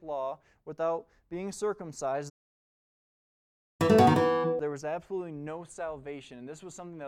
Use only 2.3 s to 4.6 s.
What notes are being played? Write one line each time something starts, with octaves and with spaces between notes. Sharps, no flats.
E3
A3
B2
D#3
E3